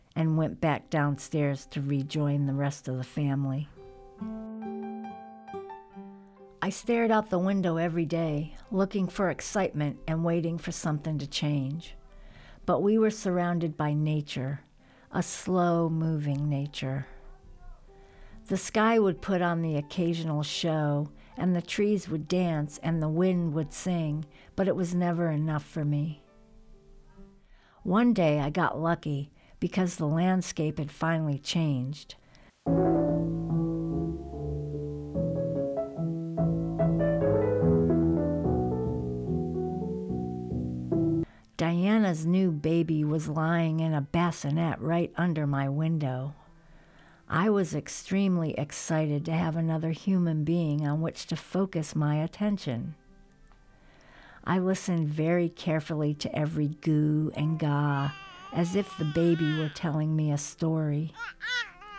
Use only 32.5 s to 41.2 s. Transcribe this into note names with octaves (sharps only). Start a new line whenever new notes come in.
A1 C#4
F#4
E4
D4
A1
E3
C#2
D2
D3
E1 C#5
C#5
C#3 C#5
E5
E3 E5
A1 E5
A1 E5
D5
G#2 C#5
A4
B4
E2 G#4
E4
E2
D4
B1 F#4
A4
B1
G#4
E2 F#4
F#4
F#3
A4
B1 F#4
B1
G#1 E4